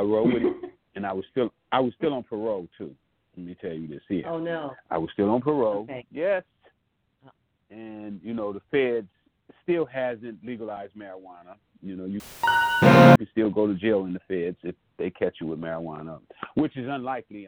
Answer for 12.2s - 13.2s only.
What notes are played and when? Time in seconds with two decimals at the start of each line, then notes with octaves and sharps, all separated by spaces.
12.43 A#5 F#6
12.82 C#3 F3 G3 A#3 F4 C5